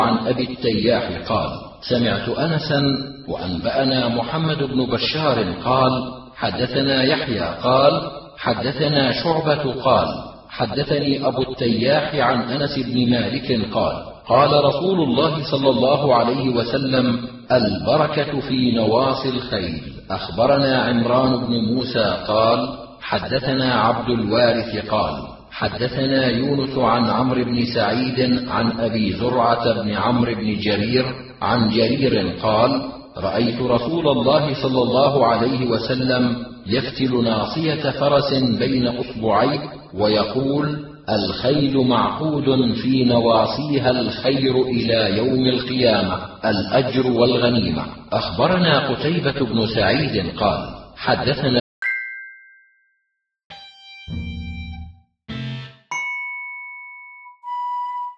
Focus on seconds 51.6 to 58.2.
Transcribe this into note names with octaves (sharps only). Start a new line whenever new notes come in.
G6 B6 C7
G5
D#1 F2 A#3
C3 A3 A#4 E5
B5 C#7
B5